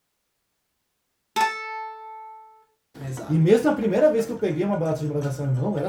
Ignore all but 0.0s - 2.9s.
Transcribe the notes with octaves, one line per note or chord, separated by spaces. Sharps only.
A4 A5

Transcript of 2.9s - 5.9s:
Exato. E mesmo na primeira vez que eu peguei uma barata de marcação na mão, era